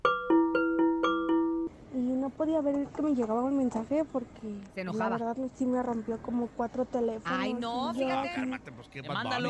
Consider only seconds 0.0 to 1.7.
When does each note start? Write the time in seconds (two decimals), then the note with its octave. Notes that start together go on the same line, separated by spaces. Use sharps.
0.05 B4 D6
0.30 E4
0.55 B4
0.79 E4
1.03 B4 D6
1.29 E4